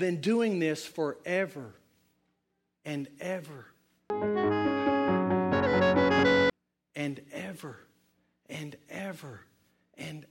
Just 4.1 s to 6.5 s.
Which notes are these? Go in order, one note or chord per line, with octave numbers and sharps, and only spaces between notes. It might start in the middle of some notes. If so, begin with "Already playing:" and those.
Already playing: G#3 G#4
G#3
F#4
G#2
G#4
C#4
C#4
F#3
F#3
F#1 C#5
C#5
B4
F#3
C#5
C#4 B4
G#4
F#1
B4